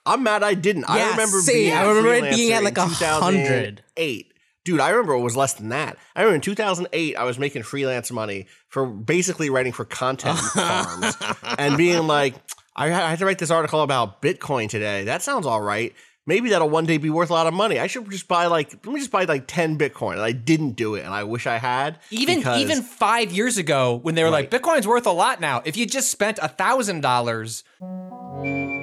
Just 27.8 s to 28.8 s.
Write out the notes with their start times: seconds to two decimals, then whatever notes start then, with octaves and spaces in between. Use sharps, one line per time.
27.81 F#3
28.11 B3
28.26 F#2 C#3
28.44 C#4 D7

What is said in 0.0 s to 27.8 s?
I'm mad I didn't. I remember same. being I a remember it being at, like, in a hundred. 2008. Dude, I remember it was less than that. I remember in 2008, I was making freelance money for basically writing for content farms and being like, I had to write this article about Bitcoin today. That sounds all right. Maybe that'll one day be worth a lot of money. I should just buy like, let me just buy like 10 Bitcoin. And I didn't do it. And I wish I had. Even because- even five years ago, when they were Right. like Bitcoin's worth a lot now, if you just spent a thousand dollars,